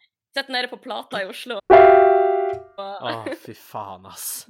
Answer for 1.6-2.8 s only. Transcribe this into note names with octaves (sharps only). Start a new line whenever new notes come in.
F#4 G4 E5 F5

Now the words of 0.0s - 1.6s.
Sitter nede på Plata i Oslo.